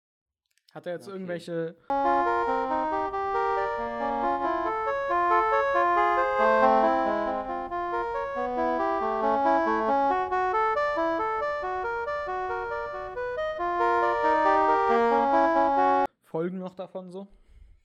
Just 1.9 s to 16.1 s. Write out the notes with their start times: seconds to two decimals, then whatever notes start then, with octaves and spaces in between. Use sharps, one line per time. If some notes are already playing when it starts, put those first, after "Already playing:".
Already playing: C#4
2.04 F4
2.26 A#4
2.47 C4
2.70 D#4
2.92 G4
3.12 G4
3.34 A#4
3.57 D5
3.78 A#3
4.00 C#4
4.22 F4
4.43 E4
4.65 A4
4.86 C#5
5.09 F4
5.30 A4
5.52 C#5
5.74 F4
5.96 G#4
6.17 C5
6.39 A3
6.62 C4
6.83 E4
7.05 G#3
7.26 C4
7.48 F4
7.70 F4
7.92 A#4
8.14 C#5
8.36 B3
8.57 E4
8.79 G4
9.01 A3
9.22 C#4
9.45 E4
9.66 A3
9.88 C#4
10.10 F#4
10.31 F#4
10.53 A4
10.76 D5
10.97 E4
11.19 A4
11.41 D5
11.63 F#4
11.84 A#4
12.07 D5
12.27 F#4
12.49 A#4
12.71 D5
12.93 F#4
13.15 B4
13.37 D#5
13.59 F4
13.80 A#4
14.02 D5
14.23 D#4
14.45 G4
14.68 A#4
14.89 A#3
15.11 C#4
15.32 E4
15.55 C#4
15.77 F#4